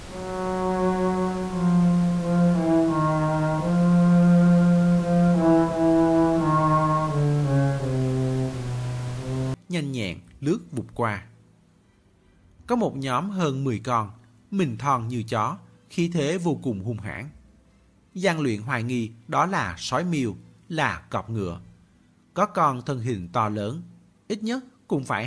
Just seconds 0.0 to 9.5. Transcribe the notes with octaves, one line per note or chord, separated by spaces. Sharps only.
F#3
F3
F3
E3
D#3
F3
F3
E3
E3
D#3
D3
C#3
C3
B2
C3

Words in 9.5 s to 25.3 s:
nhanh nhẹn lướt vụt qua. Có một nhóm hơn 10 con, mình thon như chó, khí thế vô cùng hung hãn. Giang luyện hoài nghi đó là sói miêu, là cọp ngựa. Có con thân hình to lớn, ít nhất cũng phải